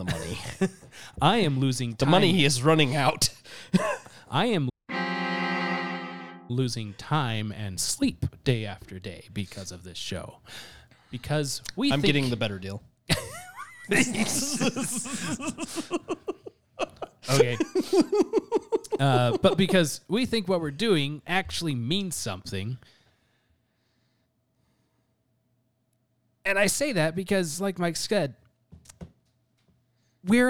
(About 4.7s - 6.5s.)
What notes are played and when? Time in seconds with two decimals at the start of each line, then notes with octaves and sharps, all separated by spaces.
4.89 F3 F#3 C4 G4 G#4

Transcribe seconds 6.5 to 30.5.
losing time and sleep day after day because of this show. Because we I'm think- getting the better deal. Okay. uh, but because we think what we're doing actually means something. And I say that because, like Mike said, we're